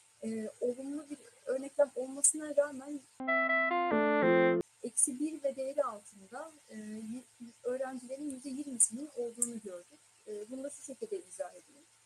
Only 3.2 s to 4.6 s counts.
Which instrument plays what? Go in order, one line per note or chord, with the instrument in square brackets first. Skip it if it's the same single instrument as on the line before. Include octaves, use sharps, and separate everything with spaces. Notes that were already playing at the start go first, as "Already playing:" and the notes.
Already playing: [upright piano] C4
[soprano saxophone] E5
E5
F4
[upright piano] A3 [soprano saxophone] D4
[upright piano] F3 [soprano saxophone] C4